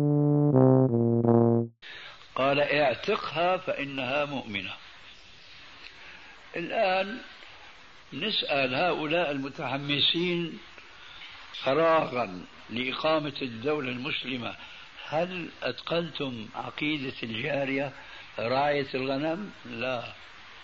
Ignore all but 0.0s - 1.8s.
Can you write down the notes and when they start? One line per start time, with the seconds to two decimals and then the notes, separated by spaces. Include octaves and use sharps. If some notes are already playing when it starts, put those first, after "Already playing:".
Already playing: D3
0.52 C3
0.88 A#2
1.23 A#2